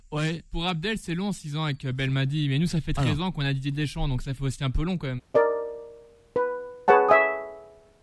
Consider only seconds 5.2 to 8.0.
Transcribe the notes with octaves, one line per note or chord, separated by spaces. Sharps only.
A#4 D5 D#5
B4
G#4 B4 C#5 F#5 A5
C#5 E5 G#5 D#6